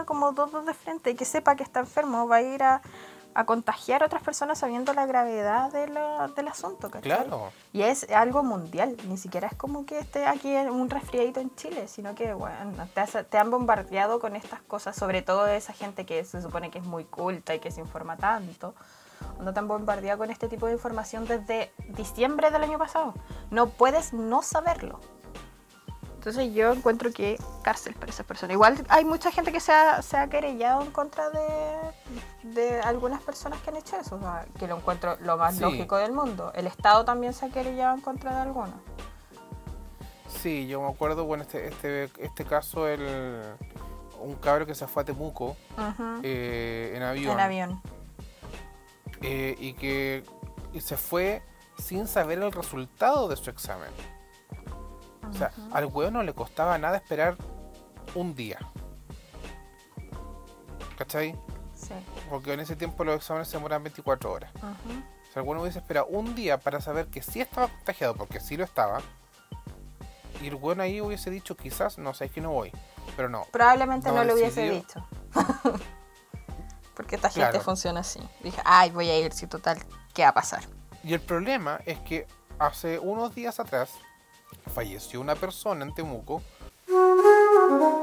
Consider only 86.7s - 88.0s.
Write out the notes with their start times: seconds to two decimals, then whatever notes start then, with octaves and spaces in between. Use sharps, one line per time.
86.89 F#4
87.17 F#4
87.23 G#4
87.52 G#4
87.57 F#4
87.69 C#4
87.79 D#4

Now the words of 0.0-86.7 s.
como dos dedos de frente y que sepa que está enfermo va a ir a, a contagiar a otras personas sabiendo la gravedad de del asunto, ¿cachai? Claro. Y es algo mundial, ni siquiera es como que esté aquí un resfriadito en Chile, sino que, bueno, te, has- te han bombardeado con estas cosas, sobre todo esa gente que se supone que es muy culta y que se informa tanto. No te han bombardeado con este tipo de información desde diciembre del año pasado. No puedes no saberlo. Entonces yo encuentro que cárcel para esa persona. Igual hay mucha gente que se ha, se ha querellado en contra de, de algunas personas que han hecho eso, o sea, que lo encuentro lo más Sí. lógico del mundo. El Estado también se ha querellado en contra de algunos. Sí, yo me acuerdo, bueno, este, este, este caso, el, un cabro que se fue a Temuco eh, en avión. En avión. eh, y que y se fue sin saber el resultado de su examen. O sea, al huevo no le costaba nada esperar un día. ¿Cachai? Sí. Porque en ese tiempo los exámenes se demoran 24 horas. Ujú. O sea, el huevo hubiese esperado un día para saber que sí estaba contagiado, porque sí lo estaba. Y el huevo ahí hubiese dicho, quizás, no sé, que no voy. Pero no. Probablemente no, No lo hubiese dicho. Porque esta gente Claro. funciona así. Dije, ay, voy a ir, si total, ¿qué va a pasar? Y el problema es que hace unos días atrás falleció una persona en Temuco